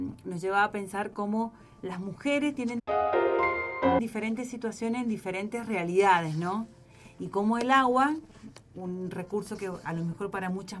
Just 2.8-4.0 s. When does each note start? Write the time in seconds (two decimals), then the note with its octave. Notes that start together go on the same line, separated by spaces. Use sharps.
2.87 G#4 D#5 F5 F#5
3.13 F4 G4 A#4 C5
3.39 C6 C7
3.82 F2 C#4 C5 F#5 B5